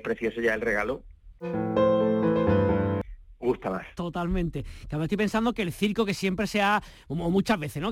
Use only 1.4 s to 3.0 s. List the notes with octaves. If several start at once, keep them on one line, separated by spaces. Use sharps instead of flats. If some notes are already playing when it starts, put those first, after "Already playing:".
Already playing: F3 B4
A2
A2 C5
A3
E3 B4
C5
G2 B4
G2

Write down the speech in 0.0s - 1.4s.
precioso ya el regalo